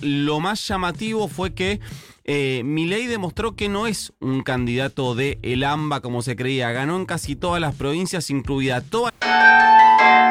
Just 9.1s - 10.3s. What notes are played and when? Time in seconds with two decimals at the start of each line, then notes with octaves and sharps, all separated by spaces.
9.22 A#3 D#4 F#4 A4 F#5
9.40 G5
9.60 A5
9.79 B5
9.98 A#3 D#4 F#4 A4 C6